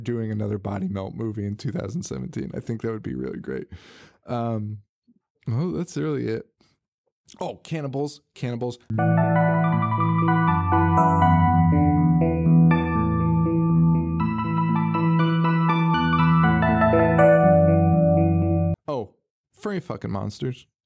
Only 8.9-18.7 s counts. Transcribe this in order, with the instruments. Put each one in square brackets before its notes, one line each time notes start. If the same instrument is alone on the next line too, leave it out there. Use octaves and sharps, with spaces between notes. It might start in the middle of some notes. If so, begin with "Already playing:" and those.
Already playing: [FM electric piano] A2
E3 D5 F#5
E5 A5
E3
F#5 B5
E3
B5
D6
A2 B5
D6
B5
E3 D6
B5
E3 D6
F#5 B5
F#2 A5 D6
E3 F#5 B5
F#2 B4 E5
E2 F#5 B5
E2
D3
E2
E3
E2
E3 A5 D6
A2
E3
E3
E2
E3
A2 B5 E6
B5 E6
E3
B5 E6
A2
A5 D6
E3 B5 E6
E3 D6 F#6
E3 B5 E6
E3 A5 D6
E2 D6 F#6
D6
E2 B5 E6
A2 F#5 B5
E5 A5
A2
E5 A5
E3
E5 A5
E3 D5 F#5
F#2
E3
F#2
E3
E3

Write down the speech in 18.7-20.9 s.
Oh, furry fucking monsters.